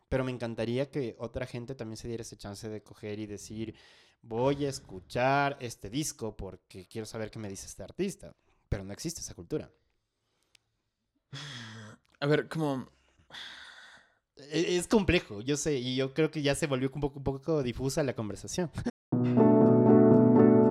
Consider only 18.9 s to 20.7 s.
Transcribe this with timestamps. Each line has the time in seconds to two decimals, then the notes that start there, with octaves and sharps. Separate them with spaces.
19.12 B2
19.37 A3 D4 F#4 A4
19.61 B2
19.86 A3 D4 F#4 A4
20.11 B2
20.35 A3 D4 F#4 A4